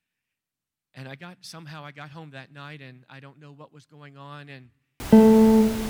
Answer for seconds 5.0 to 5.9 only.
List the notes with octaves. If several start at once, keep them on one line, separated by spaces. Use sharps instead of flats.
A3